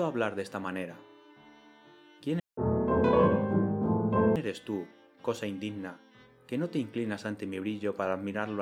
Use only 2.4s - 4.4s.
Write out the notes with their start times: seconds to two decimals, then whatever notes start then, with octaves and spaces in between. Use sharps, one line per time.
2.57 E2 B2 F#3 A3
2.88 E2 C3 D#3 F#3 A3 C5
3.04 B4
3.13 C#5
3.19 G#2 D#3 G3 C5
3.51 G#2 D#3 G3
3.81 A2 F3 G#3
4.13 A2 F#3 A3 C5